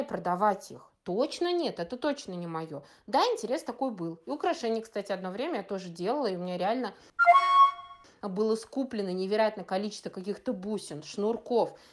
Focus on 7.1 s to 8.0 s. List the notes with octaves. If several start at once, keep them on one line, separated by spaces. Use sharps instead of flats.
F6
F5
C#6